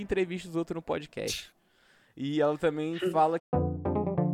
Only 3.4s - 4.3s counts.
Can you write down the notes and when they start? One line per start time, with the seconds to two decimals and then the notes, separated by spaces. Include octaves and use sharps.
3.53 F2 D3 F3 B3
3.85 F2 D3 F3 G3
3.95 G#3
4.07 G3
4.18 D3 F3